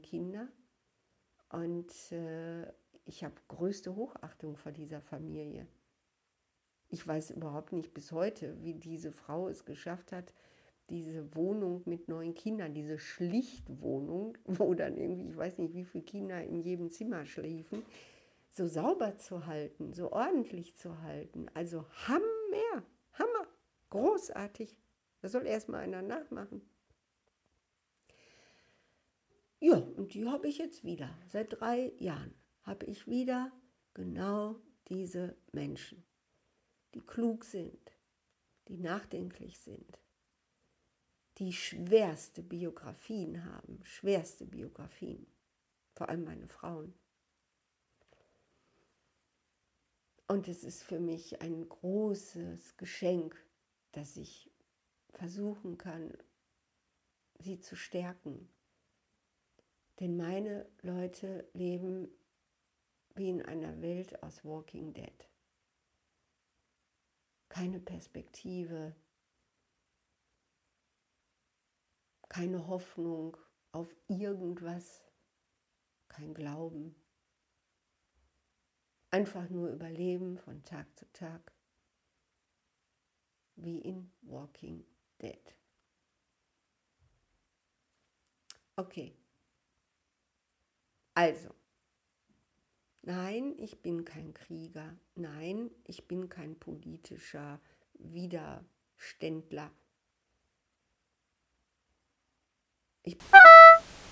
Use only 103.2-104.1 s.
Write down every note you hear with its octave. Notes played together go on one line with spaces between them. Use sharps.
G5
F#5
E5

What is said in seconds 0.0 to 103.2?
Kinder und äh, ich habe größte Hochachtung vor dieser Familie. Ich weiß überhaupt nicht bis heute, wie diese Frau es geschafft hat, diese Wohnung mit neun Kindern, diese Schlichtwohnung, wo dann irgendwie, ich weiß nicht, wie viele Kinder in jedem Zimmer schliefen, so sauber zu halten, so ordentlich zu halten. Also Hammer, Hammer, großartig. Das soll erstmal einer nachmachen. Ja, und die habe ich jetzt wieder. Seit drei Jahren habe ich wieder genau diese Menschen die klug sind, die nachdenklich sind, die schwerste Biografien haben, schwerste Biografien, vor allem meine Frauen. Und es ist für mich ein großes Geschenk, dass ich versuchen kann, sie zu stärken. Denn meine Leute leben wie in einer Welt aus Walking Dead. Keine Perspektive, keine Hoffnung auf irgendwas, kein Glauben. Einfach nur überleben von Tag zu Tag, wie in Walking Dead. Okay. Also, nein, ich bin kein Krieger. Nein, ich bin kein politischer Widerständler. Ich